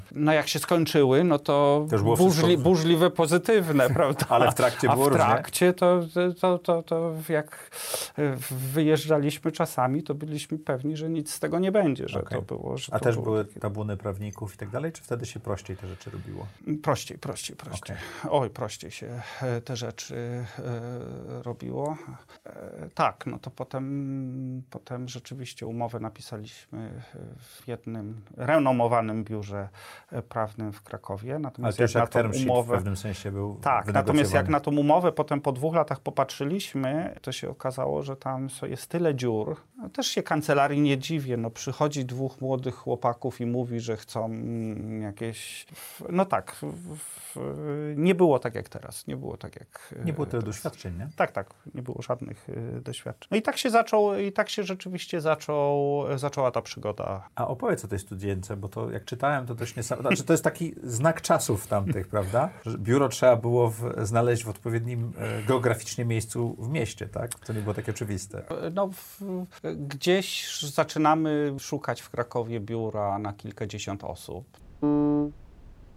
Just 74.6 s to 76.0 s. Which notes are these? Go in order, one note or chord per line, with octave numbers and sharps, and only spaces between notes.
D3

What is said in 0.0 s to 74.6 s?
No jak się skończyły, no to, burzli, burzliwe pozytywne, prawda? ale w trakcie A było w trakcie to, to, to, to jak wyjeżdżaliśmy czasami, to byliśmy pewni, że nic z tego nie będzie, że okay. to było. Że A to też było były takie... tabuny prawników i tak dalej, czy wtedy się prościej te rzeczy robiło? Prościej, prościej, prościej. Okay. Oj, prościej się te rzeczy e, robiło. E, tak, no to potem, potem rzeczywiście umowę napisaliśmy w jednym renomowanym biurze prawnym w Krakowie. Natomiast Ale jak na tą umowę, w pewnym sensie był Tak, natomiast jak na tą umowę potem po dwóch latach popatrzyliśmy, to się okazało, że tam jest tyle dziur. No, też się kancelarii nie dziwię. No, przychodzi dwóch młodych chłopaków i mówi, że chcą jakieś... No tak, nie było tak jak teraz. Nie było tak jak... Nie było tyle doświadczeń, nie? Tak, tak. Nie było żadnych y, doświadczeń. No i tak się zaczął, i tak się rzeczywiście zaczął, zaczęła ta przygoda. A opowiedz o tej studience, bo to jak czytałem, to też niesamowite. Znaczy, to jest taki znak czasów tamtych, prawda? Że biuro trzeba było w, znaleźć w odpowiednim e, geograficznie miejscu w mieście, tak? To nie było takie oczywiste. No, w, gdzieś zaczynamy szukać w Krakowie biura na kilkadziesiąt osób.